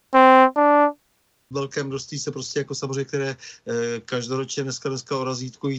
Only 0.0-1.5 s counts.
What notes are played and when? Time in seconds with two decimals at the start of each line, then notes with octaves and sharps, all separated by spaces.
0.14 C4
0.56 D4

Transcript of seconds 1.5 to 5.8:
velkém množství se prostě jako samozřejmě, které eh, každoročně dneska, dneska orazítkují